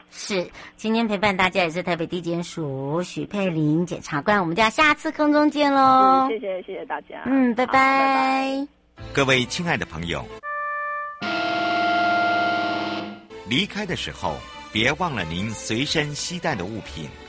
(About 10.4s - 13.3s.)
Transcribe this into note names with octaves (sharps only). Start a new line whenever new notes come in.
D5
G#2 E4 F5